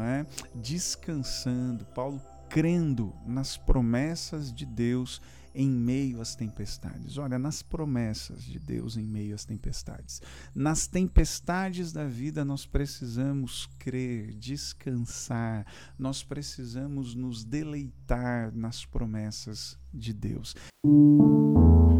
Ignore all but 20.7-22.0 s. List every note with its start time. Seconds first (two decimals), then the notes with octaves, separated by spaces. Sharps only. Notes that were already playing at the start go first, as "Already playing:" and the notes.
20.84 D3
21.20 A3
21.55 E2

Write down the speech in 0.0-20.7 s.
é, descansando, Paulo crendo nas promessas de Deus em meio às tempestades. Olha, nas promessas de Deus em meio às tempestades. Nas tempestades da vida nós precisamos crer, descansar, nós precisamos nos deleitar nas promessas de Deus.